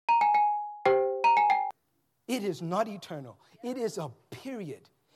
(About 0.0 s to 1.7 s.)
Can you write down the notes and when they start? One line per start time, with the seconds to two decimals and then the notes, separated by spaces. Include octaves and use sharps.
0.09 A#5
0.21 G#5
0.35 G#5
0.85 G4 C5 G5
1.24 A#5
1.37 G#5
1.50 G5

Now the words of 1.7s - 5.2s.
It is not eternal. It is a period.